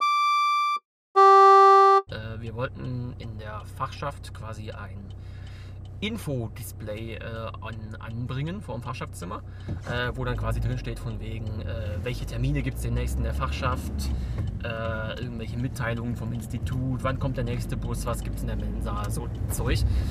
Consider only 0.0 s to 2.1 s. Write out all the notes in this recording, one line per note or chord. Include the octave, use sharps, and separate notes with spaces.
D6
G4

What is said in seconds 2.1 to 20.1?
Äh, wir wollten in der Fachschaft quasi ein Infodisplay äh, an, anbringen vor dem Fachschaftszimmer, äh, wo dann quasi drin steht von wegen, äh, welche Termine gibt es demnächst in der Fachschaft, äh, irgendwelche Mitteilungen vom Institut, wann kommt der nächste Bus, was gibt es in der Mensa, so Zeug.